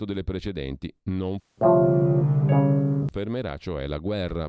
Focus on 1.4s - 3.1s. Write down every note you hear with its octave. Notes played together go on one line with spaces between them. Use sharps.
C2 A2 D3 F3
C#3 C#5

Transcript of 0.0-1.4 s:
delle precedenti, non